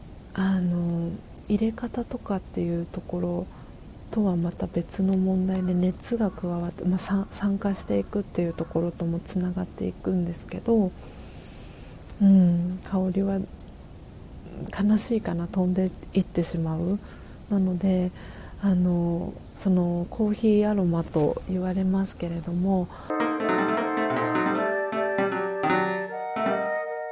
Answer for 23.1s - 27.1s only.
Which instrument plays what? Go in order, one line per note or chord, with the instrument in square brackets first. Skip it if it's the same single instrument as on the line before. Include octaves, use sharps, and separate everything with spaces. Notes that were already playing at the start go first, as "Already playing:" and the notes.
Already playing: [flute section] D#4 A4 C5 F#5
[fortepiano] A#3
[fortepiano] A3 [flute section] D#4 A4 C5 F#5
[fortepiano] F#3
G3
A3
[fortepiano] A#3 [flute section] D#4 A4 C5 F#5
[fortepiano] A3
C3
[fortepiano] A#2 [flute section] D#4 A4 C5 F#5
[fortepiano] F#3
G3
[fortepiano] A3 [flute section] G4 D5 A5
[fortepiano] A3 [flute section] G4 D5 A5
[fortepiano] G3
[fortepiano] F#3 [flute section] G4 D5 A5
[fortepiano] D#3
[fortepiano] F#3 [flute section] G4 D5 A5
[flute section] A#4 D#5 F#5
[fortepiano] A3
[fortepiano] G3 [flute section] A#4 D#5 F#5
[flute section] A#4 D#5 F#5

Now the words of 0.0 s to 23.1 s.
あの入れ方とかっていうところとはまた別の問題で熱が加わって、まあ、酸化していくっていうところともつながっていくんですけど、うん、香りは悲しいかな飛んでいってしまう。なのであのそのコーヒーアロマと言われますけれども